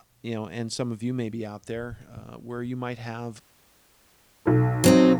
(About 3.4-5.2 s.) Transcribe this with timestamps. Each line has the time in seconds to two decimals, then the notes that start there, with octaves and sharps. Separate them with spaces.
4.46 B1 A4
4.84 F#3 C4 D#4